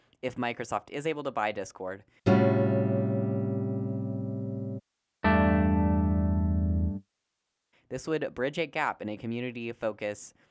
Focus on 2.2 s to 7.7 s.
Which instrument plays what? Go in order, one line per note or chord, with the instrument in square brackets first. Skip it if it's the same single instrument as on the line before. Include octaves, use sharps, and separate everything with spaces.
[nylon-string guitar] A2 C3 G3 C#4 F4 F#4
[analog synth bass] E2 [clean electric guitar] G2 A3 D4